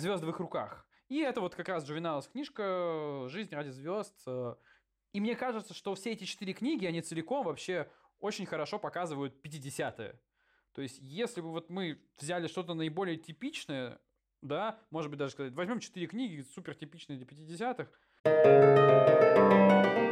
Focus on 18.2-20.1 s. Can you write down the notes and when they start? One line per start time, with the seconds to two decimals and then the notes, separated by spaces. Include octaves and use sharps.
18.25 D#3
18.44 C#3
18.62 A4
18.76 D#5
18.88 C3
19.07 D#3
19.21 A4
19.36 G2
19.51 G3
19.69 F#5
19.84 G4
19.96 A#3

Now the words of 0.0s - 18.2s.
«Звезды в их руках». И это вот как раз Джувеналс книжка «Жизнь ради звезд». И мне кажется, что все эти четыре книги, они целиком вообще очень хорошо показывают 50-е. То есть, если бы вот мы взяли что-то наиболее типичное, да, может быть, даже сказать, возьмем четыре книги, супер типичные для 50-х,